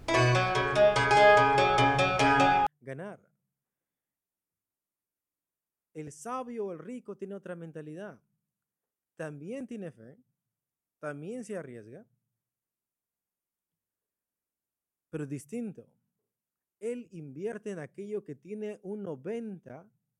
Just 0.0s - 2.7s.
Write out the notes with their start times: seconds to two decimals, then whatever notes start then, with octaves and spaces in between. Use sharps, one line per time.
0.08 E4
0.14 B2 F#4
0.35 F#3
0.55 C#3
0.75 G#3
0.96 C#3 G#4
1.11 G#4
1.17 G#3
1.37 C#3
1.58 F#3
1.78 C#3
1.99 F#3
2.19 C#3 G#4
2.40 F#3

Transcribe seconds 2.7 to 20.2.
ganar. El sabio o el rico tiene otra mentalidad. También tiene fe, también se arriesga, pero distinto. Él invierte en aquello que tiene un 90